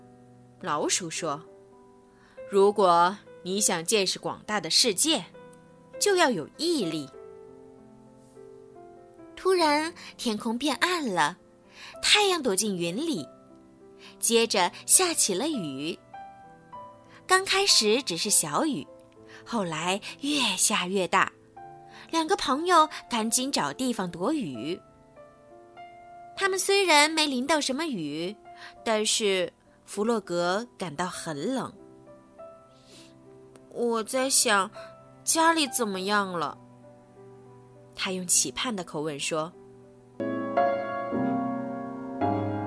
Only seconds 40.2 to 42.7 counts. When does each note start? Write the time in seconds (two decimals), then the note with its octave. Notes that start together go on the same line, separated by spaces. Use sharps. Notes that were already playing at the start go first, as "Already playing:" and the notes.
Already playing: A#2 G#3 C4 E4 C#5
40.57 C#5 F5
41.12 C3 G3 A#3
42.21 G#2 G3 C#4 F5 G#5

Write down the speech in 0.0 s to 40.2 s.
老鼠说：“如果你想见识广大的世界，就要有毅力。”突然，天空变暗了，太阳躲进云里，接着下起了雨。刚开始只是小雨，后来越下越大。两个朋友赶紧找地方躲雨。他们虽然没淋到什么雨，但是弗洛格感到很冷。我在想，家里怎么样了？他用期盼的口吻说